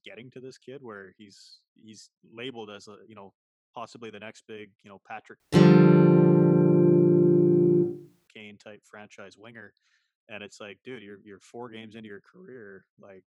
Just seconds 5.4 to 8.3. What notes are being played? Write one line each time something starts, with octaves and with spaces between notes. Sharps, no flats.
A#2 D3 F3 G3